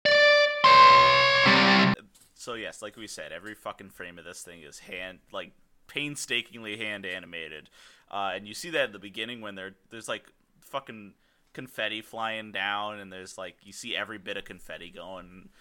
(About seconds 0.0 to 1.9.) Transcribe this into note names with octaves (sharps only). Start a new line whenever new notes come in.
D5
C#5 C6
C3 G3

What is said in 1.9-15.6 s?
so yes, like we said, every fucking frame of this thing is hand like painstakingly hand animated, uh, and you see that at the beginning when there there's like fucking confetti flying down, and there's like you see every bit of confetti going.